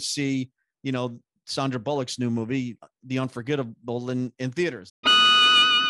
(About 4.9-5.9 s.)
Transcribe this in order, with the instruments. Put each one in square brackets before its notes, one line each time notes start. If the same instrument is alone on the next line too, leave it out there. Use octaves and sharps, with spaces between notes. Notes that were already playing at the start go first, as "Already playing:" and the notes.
[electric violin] D#6 F#6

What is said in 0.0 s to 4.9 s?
see, you know, Sandra Bullock's new movie, The Unforgettable, in, in theaters.